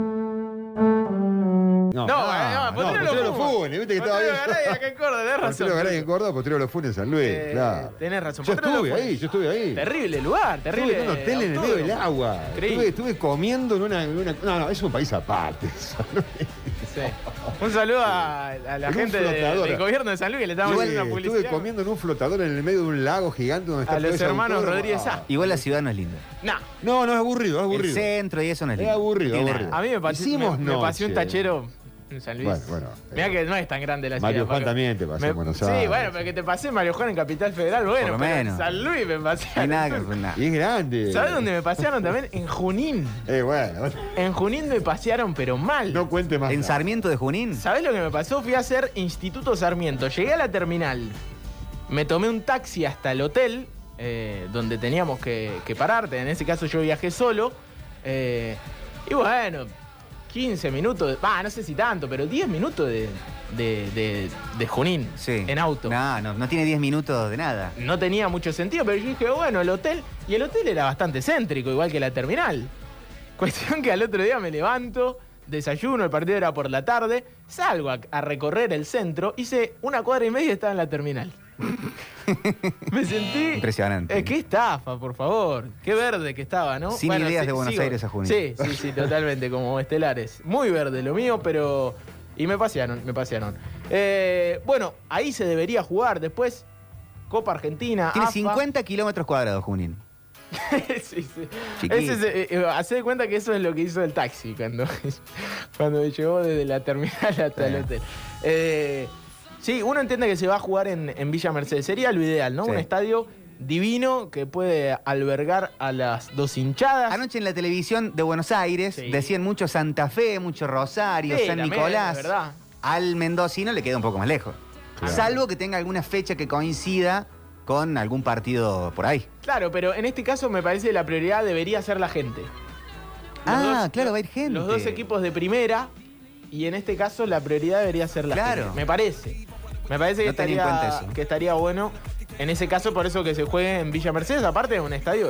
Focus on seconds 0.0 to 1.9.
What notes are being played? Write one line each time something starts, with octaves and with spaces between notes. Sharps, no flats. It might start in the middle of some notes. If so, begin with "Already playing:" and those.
Already playing: A3
A3
G3
F#3